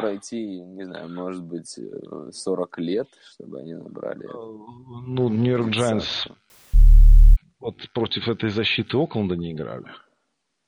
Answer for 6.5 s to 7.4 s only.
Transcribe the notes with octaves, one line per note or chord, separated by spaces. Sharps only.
D1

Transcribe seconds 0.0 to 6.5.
пройти, не знаю, может быть, 40 лет, чтобы они набрали. Э, ну, Нью-Йорк Джайнс